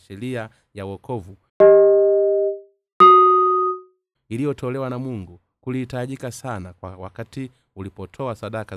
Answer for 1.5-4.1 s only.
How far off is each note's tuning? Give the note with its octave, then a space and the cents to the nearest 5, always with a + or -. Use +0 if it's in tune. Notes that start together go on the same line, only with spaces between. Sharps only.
G4 +15 D#5 +0
F#4 +0 D#6 +0